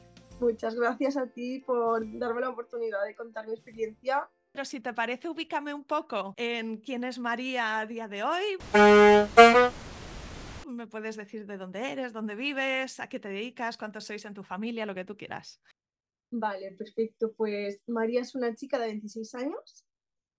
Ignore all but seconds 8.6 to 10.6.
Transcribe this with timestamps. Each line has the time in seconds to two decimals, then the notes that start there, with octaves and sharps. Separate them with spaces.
8.75 G#3
9.38 A#3
9.53 B3